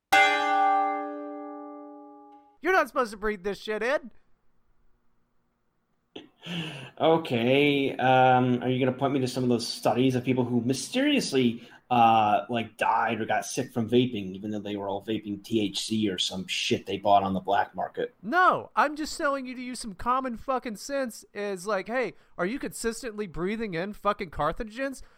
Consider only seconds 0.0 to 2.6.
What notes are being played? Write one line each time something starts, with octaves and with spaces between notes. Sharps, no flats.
D4 G#4 G5